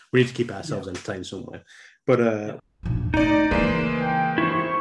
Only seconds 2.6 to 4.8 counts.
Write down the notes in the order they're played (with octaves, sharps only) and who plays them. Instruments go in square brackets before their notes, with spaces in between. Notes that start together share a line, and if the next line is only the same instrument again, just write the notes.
[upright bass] A#1 D#2
[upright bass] A3 [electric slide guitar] D#4 [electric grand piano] D5 A#5
[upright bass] C#3 E3 [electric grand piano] G#3 A#3 [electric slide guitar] B4 C5
[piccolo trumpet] G5
[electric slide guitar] E4 C5 [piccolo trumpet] C#6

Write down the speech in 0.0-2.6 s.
we need to keep ourselves entertained somewhere. But uh, Yeah.